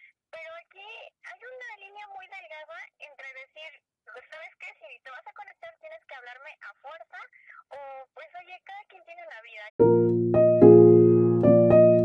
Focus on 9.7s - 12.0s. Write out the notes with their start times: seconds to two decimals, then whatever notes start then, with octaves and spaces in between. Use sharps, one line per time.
9.79 A#2 F3 A#4
10.34 D#5
10.62 A#2 F3 G#4
11.43 A#2 F3 D5
11.70 D#5